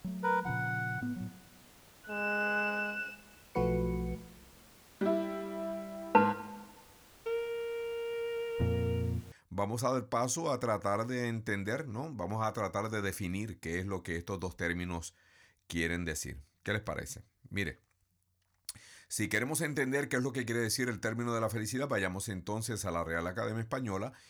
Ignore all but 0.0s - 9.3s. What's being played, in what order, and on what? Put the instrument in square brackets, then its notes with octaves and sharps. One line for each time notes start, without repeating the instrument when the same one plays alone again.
[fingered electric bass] F#3 A3
[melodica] A#4 B4
[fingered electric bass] A#2 C#3 F3 [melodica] F#5
[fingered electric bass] A2 B3
A2 F#3
[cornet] G#3 [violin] F#6 E7
[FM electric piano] B1 F3 A3 F#4 B4 C#7
[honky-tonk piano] G3 E4
[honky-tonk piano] G#2 [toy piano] B4 A5
[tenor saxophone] A#4
[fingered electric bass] F2 A#2